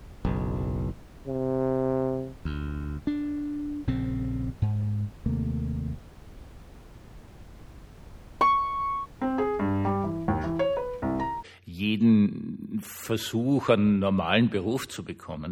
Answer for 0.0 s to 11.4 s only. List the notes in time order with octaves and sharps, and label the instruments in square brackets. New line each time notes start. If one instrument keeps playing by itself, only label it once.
[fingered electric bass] F#1 B1
[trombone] C3
[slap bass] D2
D4
A#1 C#3 C4
G#2
[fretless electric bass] D#2 C3 A3 A#3
[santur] C#6
[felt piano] C4
G#4
G2
G3
E3
D#2
E3
C#5
B4
C2
A#5